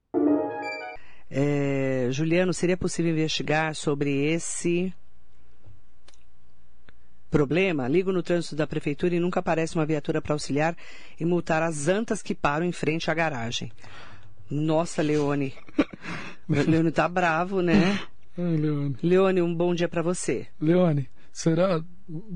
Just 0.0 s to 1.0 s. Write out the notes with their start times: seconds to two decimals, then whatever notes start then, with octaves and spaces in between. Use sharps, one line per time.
0.14 D4 E4 F4 A4
0.27 G#4 A#4 C5 D#5
0.49 G#5
0.62 D7
0.81 F#5